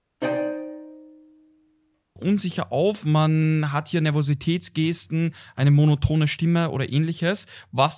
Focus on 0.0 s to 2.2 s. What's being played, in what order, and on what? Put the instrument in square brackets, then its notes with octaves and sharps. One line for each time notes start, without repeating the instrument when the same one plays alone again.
[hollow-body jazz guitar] D#4 C5 D5 D#5 G5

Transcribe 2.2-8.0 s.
unsicher auf, man hat hier Nervositätsgesten, eine monotone Stimme oder ähnliches, was